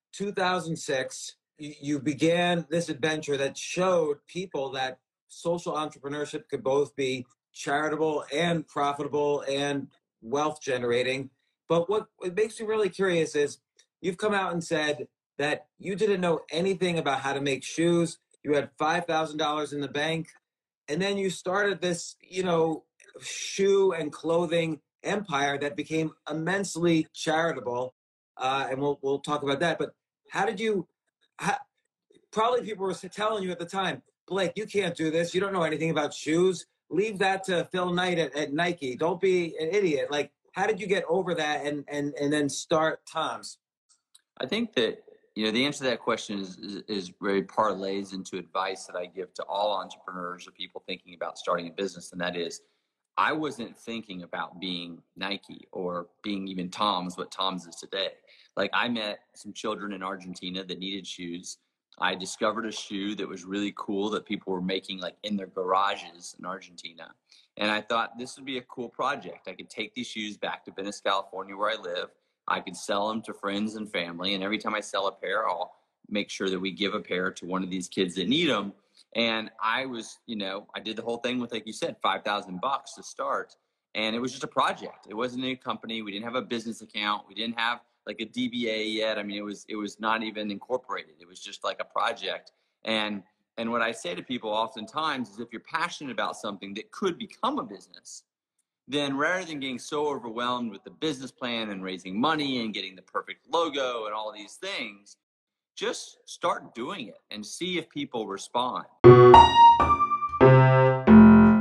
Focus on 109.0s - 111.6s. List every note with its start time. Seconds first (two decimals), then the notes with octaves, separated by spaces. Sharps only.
109.04 B2
109.34 A#5
109.80 D6
110.41 C3
111.07 F1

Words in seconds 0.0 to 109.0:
2006, you began this adventure that showed people that social entrepreneurship could both be charitable and profitable and wealth generating. But what, what makes me really curious is you've come out and said that you didn't know anything about how to make shoes. You had $5,000 in the bank. And then you started this, you know, shoe and clothing empire that became immensely charitable. Uh, and we'll, we'll talk about that. But how did you, how, probably people were telling you at the time, Blake, you can't do this. You don't know anything about shoes leave that to Phil Knight at, at Nike. Don't be an idiot. Like, how did you get over that and and and then start Tom's? I think that you know the answer to that question is, is, is very parlays into advice that I give to all entrepreneurs or people thinking about starting a business, and that is, I wasn't thinking about being Nike or being even Tom's, what Tom's is today. Like I met some children in Argentina that needed shoes. I discovered a shoe that was really cool that people were making like in their garages in Argentina. And I thought this would be a cool project. I could take these shoes back to Venice, California, where I live. I could sell them to friends and family. And every time I sell a pair, I'll make sure that we give a pair to one of these kids that need them. And I was, you know, I did the whole thing with, like you said, 5,000 bucks to start. And it was just a project. It wasn't a company. We didn't have a business account. We didn't have like a DBA yet. I mean, it was it was not even incorporated. It was just like a project. And and what I say to people oftentimes is if you're passionate about something that could become a business, then rather than getting so overwhelmed with the business plan and raising money and getting the perfect logo and all these things, just start doing it and see if people respond.